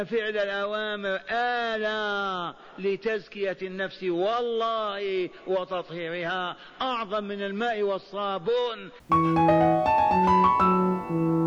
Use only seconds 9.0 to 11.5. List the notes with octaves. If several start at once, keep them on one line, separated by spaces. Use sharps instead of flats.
E3 C#6
G#5
D#5
F#5
A5
G#5
F#3 A5
B5
C#6
F#3 E6
E3